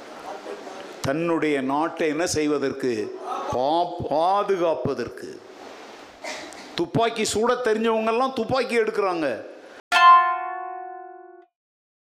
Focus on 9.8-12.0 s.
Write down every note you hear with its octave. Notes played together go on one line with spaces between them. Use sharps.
F4 F#4 A5 C6